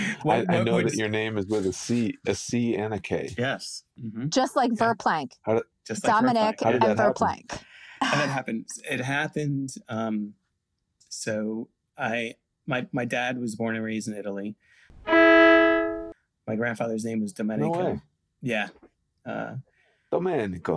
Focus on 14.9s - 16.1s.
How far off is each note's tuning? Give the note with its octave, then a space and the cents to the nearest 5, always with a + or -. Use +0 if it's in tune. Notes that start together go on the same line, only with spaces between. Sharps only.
E4 +0 G#4 +35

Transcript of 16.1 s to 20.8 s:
My grandfather's name was Domenico. No way. Yeah. Uh, Domenico.